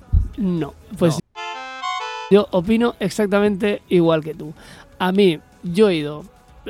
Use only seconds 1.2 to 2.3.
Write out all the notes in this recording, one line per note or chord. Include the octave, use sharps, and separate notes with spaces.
F4 A4
C4
F#5 C6 C#6
A4 B4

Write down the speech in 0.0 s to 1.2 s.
No, pues No.